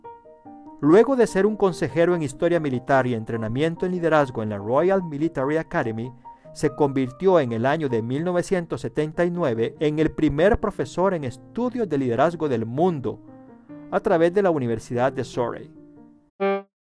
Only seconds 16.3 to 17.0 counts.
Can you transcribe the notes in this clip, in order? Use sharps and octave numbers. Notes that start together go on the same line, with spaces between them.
G3